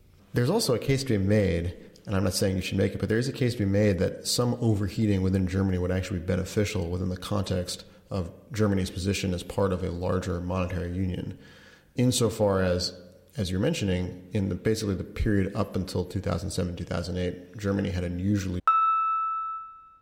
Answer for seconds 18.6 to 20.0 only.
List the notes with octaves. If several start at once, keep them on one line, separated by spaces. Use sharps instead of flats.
E6